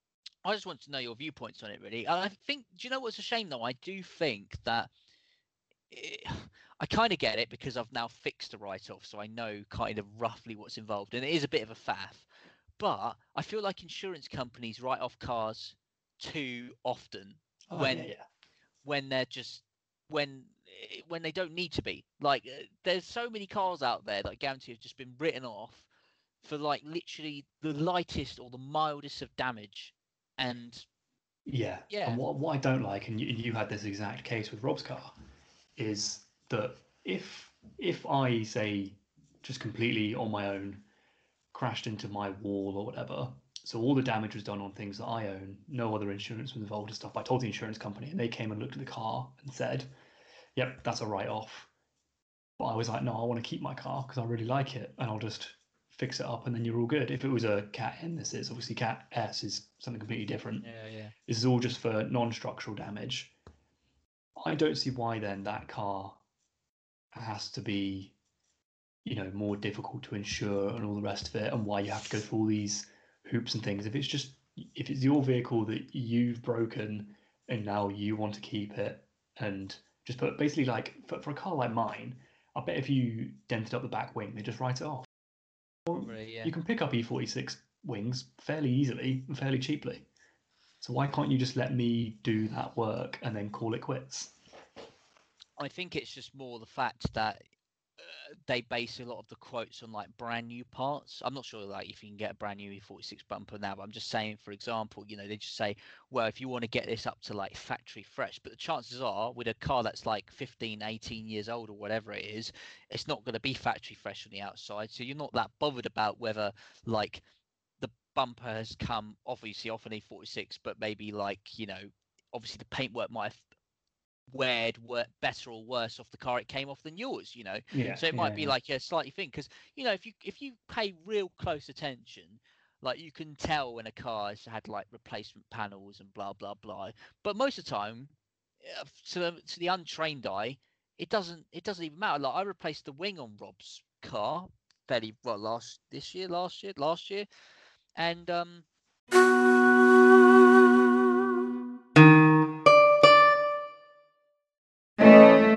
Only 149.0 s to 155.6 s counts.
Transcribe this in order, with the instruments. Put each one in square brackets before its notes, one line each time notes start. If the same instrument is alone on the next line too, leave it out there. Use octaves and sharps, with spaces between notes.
[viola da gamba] B3 [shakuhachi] F#4
[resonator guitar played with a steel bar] D#3
D5
D5
[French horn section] E3 C#4 D#5 [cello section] A3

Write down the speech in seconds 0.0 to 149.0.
i just want to know your viewpoints on it really and i think do you know what's a shame though i do think that it, I kind of get it because I've now fixed a write off, so I know kind of roughly what's involved, and it is a bit of a faff. But I feel like insurance companies write off cars too often Oh, when yeah, yeah. when they're just when eh, when they don't need to be. Like uh, there's so many cars out there that I guarantee have just been written off for like literally the lightest or the mildest of damage, and Yeah. Yeah. And what, what I don't like, and you, you had this exact case with Rob's car, is that if if I say just completely on my own crashed into my wall or whatever, so all the damage was done on things that I own, no other insurance was involved and stuff. I told the insurance company, and they came and looked at the car and said, "Yep, that's a write-off." But I was like, "No, I want to keep my car because I really like it, and I'll just." Fix it up and then you're all good. If it was a Cat N, this is obviously Cat S is something completely different. yeah, yeah, This is all just for non-structural damage. I don't see why then that car has to be, you know, more difficult to insure and all the rest of it, and why you have to go through all these hoops and things. If it's just if it's your vehicle that you've broken and now you want to keep it and just put basically like for, for a car like mine, I bet if you dented up the back wing, they just write it off. Probably, yeah. You can pick up E46 wings fairly easily and fairly cheaply. So why can't you just let me do that work and then call it quits? I think it's just more the fact that they base a lot of the quotes on like brand new parts. I'm not sure like if you can get a brand new E46 bumper now, but I'm just saying, for example, you know, they just say, well, if you want to get this up to like factory fresh, but the chances are with a car that's like 15, 18 years old or whatever it is, it's not going to be factory fresh on the outside. So you're not that bothered about whether like the bumper has come obviously off an E46, but maybe like, you know, obviously the paintwork might have weared were better or worse off the car it came off than yours you know Yeah. so it might yeah, be yeah. like a slightly thing because you know if you if you pay real close attention like you can tell when a car has had like replacement panels and blah blah blah but most of the time uh, to the, to the untrained eye it doesn't it doesn't even matter like i replaced the wing on rob's car fairly well last this year last year last year and um